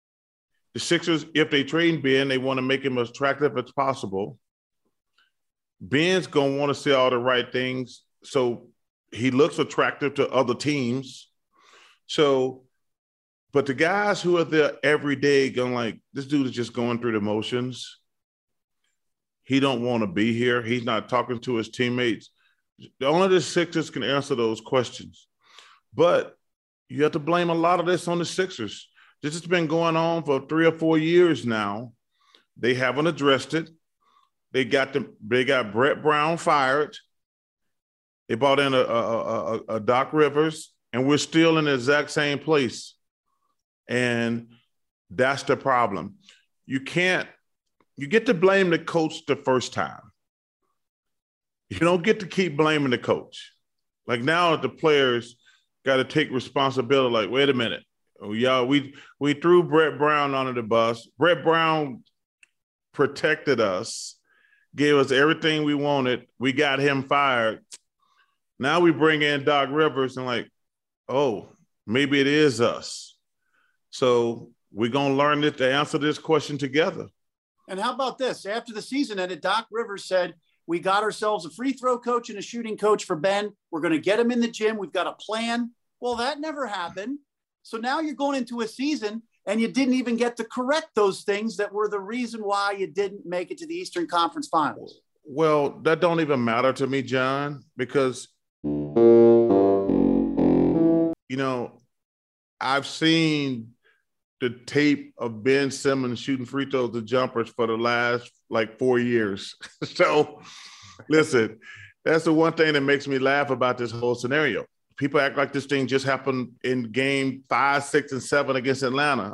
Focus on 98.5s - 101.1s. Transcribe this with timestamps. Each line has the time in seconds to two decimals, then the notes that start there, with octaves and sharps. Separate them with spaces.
98.64 D2
98.96 A#2
99.49 G2
99.87 F#1
100.36 F1
100.74 E3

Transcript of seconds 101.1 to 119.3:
you know, I've seen the tape of Ben Simmons shooting free throws and jumpers for the last like four years. so, listen, that's the one thing that makes me laugh about this whole scenario. People act like this thing just happened in game five, six, and seven against Atlanta.